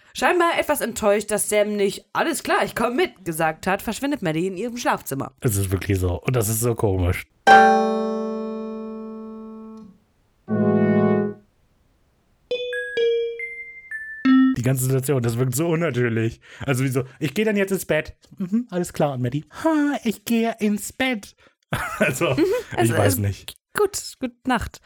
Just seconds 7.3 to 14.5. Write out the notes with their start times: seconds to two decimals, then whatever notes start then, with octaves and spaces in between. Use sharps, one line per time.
7.47 G3 A3 G5
10.49 A2 E3 G#3 F#4
12.51 B4
12.73 G#6
12.97 A#4
13.39 C7
13.91 A6
14.25 C4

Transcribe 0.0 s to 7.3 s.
Scheinbar etwas enttäuscht, dass Sam nicht alles klar, ich komme mit gesagt hat, verschwindet Maddie in ihrem Schlafzimmer. Es ist wirklich so. Und das ist so komisch.